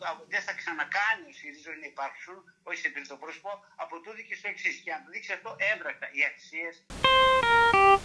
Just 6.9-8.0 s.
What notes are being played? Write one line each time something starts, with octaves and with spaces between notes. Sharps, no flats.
C5
A#4
G4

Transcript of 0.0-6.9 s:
δεν θα ξανακάνει ο ΣΥΡΙΖΑ να υπάρξουν, όχι σε τρίτο πρόσωπο, από τούτο και στο εξής. Και να το δείξει αυτό έμπρακτα. Οι αξίες